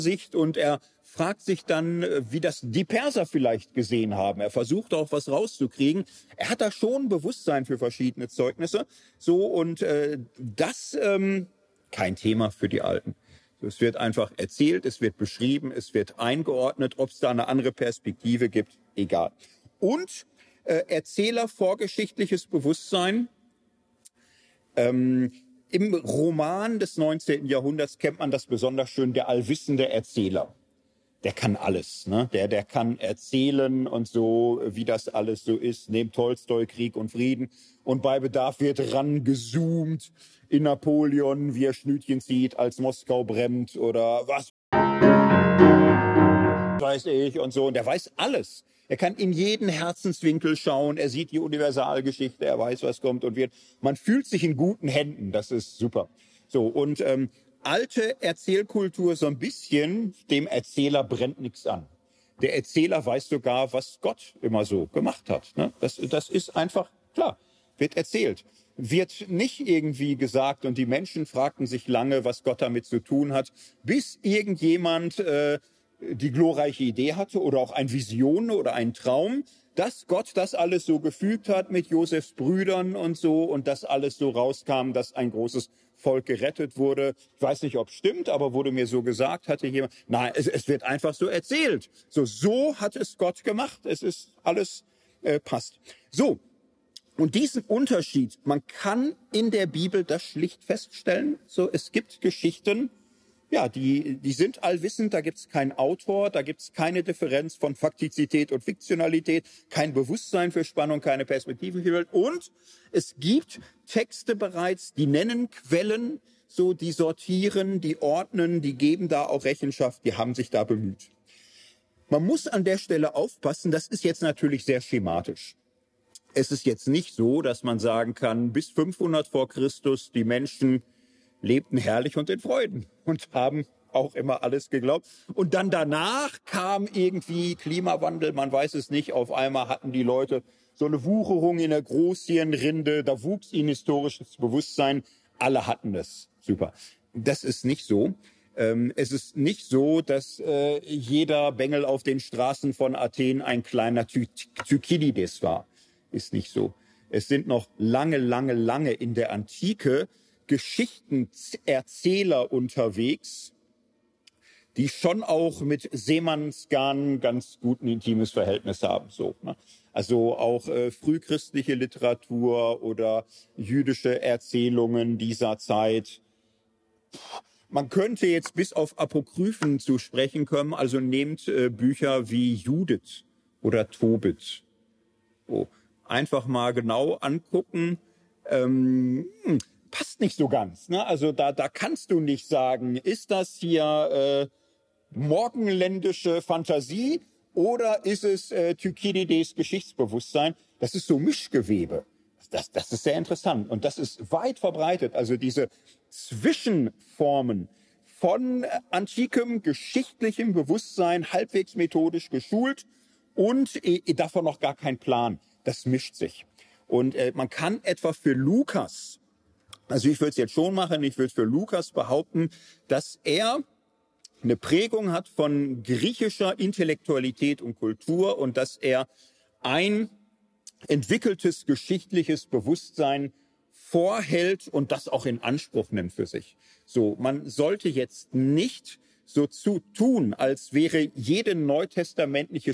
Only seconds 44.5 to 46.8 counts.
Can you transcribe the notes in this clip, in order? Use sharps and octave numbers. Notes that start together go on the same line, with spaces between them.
C#2
C#3 G#3 C#4
F#1
F#2 D#3 F#3
G#1
F#2 D#3
F#1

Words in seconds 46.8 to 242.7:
weiß ich und so. Und der weiß alles. Er kann in jeden Herzenswinkel schauen. Er sieht die Universalgeschichte. Er weiß, was kommt und wird. Man fühlt sich in guten Händen. Das ist super. So und ähm, alte Erzählkultur so ein bisschen dem Erzähler brennt nichts an. Der Erzähler weiß sogar, was Gott immer so gemacht hat. Ne? Das, das ist einfach klar. Wird erzählt. Wird nicht irgendwie gesagt und die Menschen fragten sich lange, was Gott damit zu tun hat, bis irgendjemand äh, die glorreiche Idee hatte oder auch ein Vision oder ein Traum, dass Gott das alles so gefügt hat mit Josefs Brüdern und so und dass alles so rauskam, dass ein großes Volk gerettet wurde. Ich weiß nicht, ob stimmt, aber wurde mir so gesagt, hatte jemand. Nein, es, es wird einfach so erzählt. So, so hat es Gott gemacht. Es ist alles äh, passt. So. Und diesen Unterschied, man kann in der Bibel das schlicht feststellen. So, es gibt Geschichten, ja, die, die sind allwissend, da gibt's keinen Autor, da gibt's keine Differenz von Faktizität und Fiktionalität, kein Bewusstsein für Spannung, keine Perspektive für Welt. Und es gibt Texte bereits, die nennen Quellen, so die sortieren, die ordnen, die geben da auch Rechenschaft, die haben sich da bemüht. Man muss an der Stelle aufpassen, das ist jetzt natürlich sehr schematisch. Es ist jetzt nicht so, dass man sagen kann, bis 500 vor Christus die Menschen lebten herrlich und in Freuden und haben auch immer alles geglaubt. Und dann danach kam irgendwie Klimawandel, man weiß es nicht. Auf einmal hatten die Leute so eine Wucherung in der Großhirnrinde, da wuchs ihnen historisches Bewusstsein. Alle hatten das. Super. Das ist nicht so. Ähm, es ist nicht so, dass äh, jeder Bengel auf den Straßen von Athen ein kleiner Thukydides war. Ist nicht so. Es sind noch lange, lange, lange in der Antike Geschichtenerzähler unterwegs, die schon auch mit Seemannsgarn ganz gut ein intimes Verhältnis haben. So, ne? Also auch äh, frühchristliche Literatur oder jüdische Erzählungen dieser Zeit. Man könnte jetzt bis auf Apokryphen zu sprechen kommen. Also nehmt äh, Bücher wie Judith oder Tobit. So, einfach mal genau angucken. Ähm, hm, passt nicht so ganz. Ne? Also da, da kannst du nicht sagen, ist das hier äh, morgenländische Fantasie oder ist es äh, Thukydides Geschichtsbewusstsein? Das ist so Mischgewebe. Das, das ist sehr interessant und das ist weit verbreitet. Also diese Zwischenformen von antikem geschichtlichem Bewusstsein, halbwegs methodisch geschult und äh, davon noch gar kein Plan. Das mischt sich. Und äh, man kann etwa für Lukas also ich würde es jetzt schon machen, ich würde für Lukas behaupten, dass er eine Prägung hat von griechischer Intellektualität und Kultur und dass er ein entwickeltes geschichtliches Bewusstsein vorhält und das auch in Anspruch nimmt für sich. So, man sollte jetzt nicht so zu tun, als wäre jede neutestamentliche